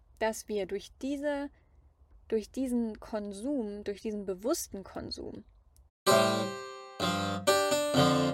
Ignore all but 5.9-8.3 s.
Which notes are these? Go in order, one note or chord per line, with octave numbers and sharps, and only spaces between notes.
A2 G3 G4 C5
G2 F3
D4 G4
D4
F2 D3 F3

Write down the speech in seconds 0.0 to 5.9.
dass wir durch diese, durch diesen Konsum, durch diesen bewussten Konsum,